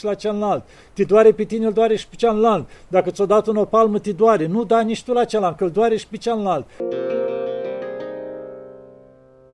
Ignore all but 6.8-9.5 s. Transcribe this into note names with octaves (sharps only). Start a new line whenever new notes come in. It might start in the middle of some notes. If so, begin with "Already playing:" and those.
Already playing: F3 A#3
C3
A#3
C3
C3
G3
G#4
D#4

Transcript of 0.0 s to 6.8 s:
la celălalt, te doare pe tine, îl doare și pe celălalt. Dacă ți-o dat o palmă, te doare. Nu da nici tu la celălalt, că îl doare și pe celălalt.